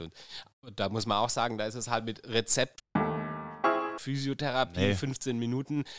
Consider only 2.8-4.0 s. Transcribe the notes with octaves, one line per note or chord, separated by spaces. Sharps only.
D#2 A3
C4 E4 G#4 C#6 F6